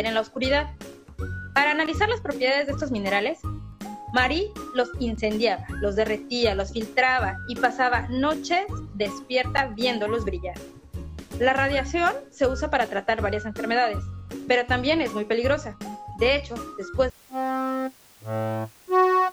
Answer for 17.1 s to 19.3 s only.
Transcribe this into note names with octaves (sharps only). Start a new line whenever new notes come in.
C4
A2
F#4